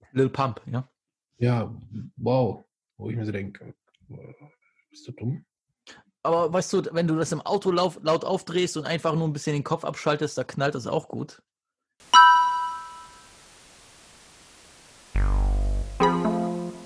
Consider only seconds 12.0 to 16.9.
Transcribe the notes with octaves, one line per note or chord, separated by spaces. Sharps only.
B5 E6 G6
G1
F3 C4 G#4 B5
A3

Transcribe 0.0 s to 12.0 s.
Lil Pump, ja. Ja, wow. Wo ich mir so denke, äh, bist du dumm? Aber weißt du, wenn du das im Auto laut, laut aufdrehst und einfach nur ein bisschen den Kopf abschaltest, da knallt das auch gut.